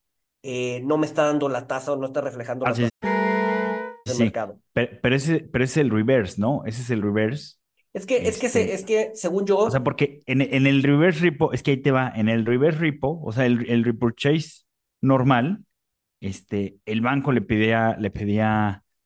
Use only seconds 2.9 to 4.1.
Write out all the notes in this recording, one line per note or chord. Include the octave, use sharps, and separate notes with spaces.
G3 A3 A#4 B4 G#5 C7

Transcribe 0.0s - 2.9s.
eh, no me está dando la tasa o no está reflejando Ah, la sí, tasa